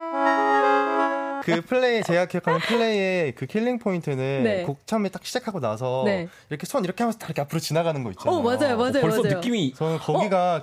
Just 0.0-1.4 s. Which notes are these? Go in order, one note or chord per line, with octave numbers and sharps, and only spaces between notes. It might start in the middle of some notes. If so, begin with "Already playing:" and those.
Already playing: E4
C#4
A#5
G#4
C#5
C#4 C5
E4
C#5
C#4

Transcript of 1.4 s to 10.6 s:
그 플레이 제가 기억하는 Play의 그 killing point는 네. 곡 처음에 딱 시작하고 나서 네. 이렇게 손 이렇게 하면서 다 이렇게 앞으로 지나가는 거 있잖아요. 어 맞아요 맞아요. 벌써 맞아요. 느낌이 저는 거기가 어?